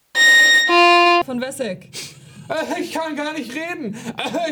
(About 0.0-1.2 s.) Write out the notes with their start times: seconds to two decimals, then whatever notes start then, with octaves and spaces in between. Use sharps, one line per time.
0.17 A#6
0.70 F4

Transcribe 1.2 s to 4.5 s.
von Wessex. Äh, Ich kann gar nicht reden. Äh,